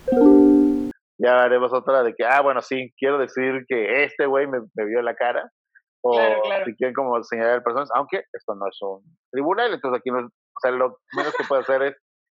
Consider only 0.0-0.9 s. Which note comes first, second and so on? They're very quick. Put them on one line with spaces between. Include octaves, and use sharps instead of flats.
C5 B3 A#4 D4 G4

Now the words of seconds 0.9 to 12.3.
Ya haremos otra de que, ah, bueno, sí, quiero decir que este güey me, me vio la cara. O Claro, claro. si quieren como señalar personas, aunque esto no es un tribunal, entonces aquí no es, o sea, lo menos que puede hacer es